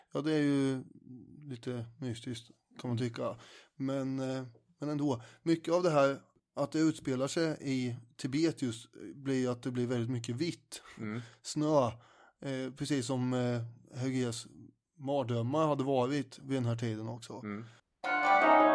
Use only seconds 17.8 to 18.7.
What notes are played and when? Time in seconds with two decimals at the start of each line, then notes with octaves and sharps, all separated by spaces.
18.04 D3 F4 F#5
18.23 G3 A3 G4 D5
18.41 C#4 D#4 E5 A#5
18.60 C#5